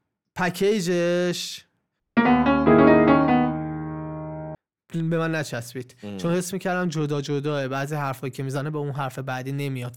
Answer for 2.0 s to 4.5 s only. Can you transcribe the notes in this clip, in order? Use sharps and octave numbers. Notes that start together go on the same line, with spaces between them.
A#3
D#2 B3
C#4
D#3 A#3 E4 G#4
C#4
D#4
D#3 C#4
B3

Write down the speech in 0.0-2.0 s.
پکیجش